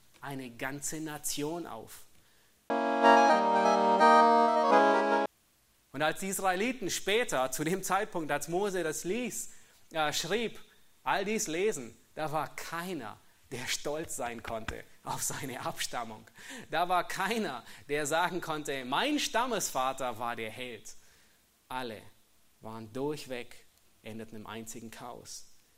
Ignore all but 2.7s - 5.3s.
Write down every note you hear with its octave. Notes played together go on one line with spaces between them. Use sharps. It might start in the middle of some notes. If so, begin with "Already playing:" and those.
Already playing: A#3 C#4 E4
A#5
G#5
G3 A#3 D#4 D#5 G5
G5
E5 G#5
A#3 D#4 D#5 G5
E5
D#5
C#5
G#3 C#4 E4 G#4 B4
G4 A#4
A#4